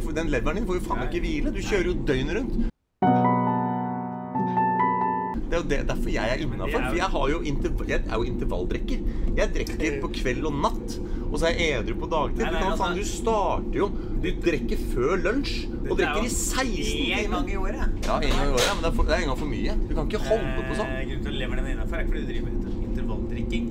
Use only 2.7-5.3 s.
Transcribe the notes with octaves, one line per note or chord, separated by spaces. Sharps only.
B2 F#3 F#5
B5
A5
B2 F#3 A5
A5
B5
A5